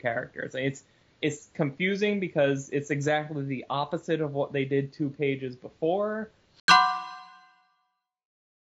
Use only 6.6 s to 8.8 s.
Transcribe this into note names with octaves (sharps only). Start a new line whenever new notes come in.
F#5 B5 C6 D6 F#6 G6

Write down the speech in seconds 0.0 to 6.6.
characters. It's it's confusing because it's exactly the opposite of what they did two pages before,